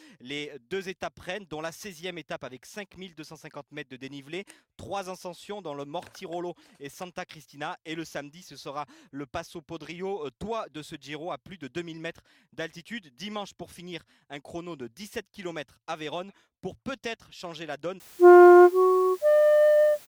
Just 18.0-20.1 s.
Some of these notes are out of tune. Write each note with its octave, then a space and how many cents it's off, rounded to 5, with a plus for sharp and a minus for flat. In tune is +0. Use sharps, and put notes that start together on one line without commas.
F4 +25
F#4 +5
D5 +40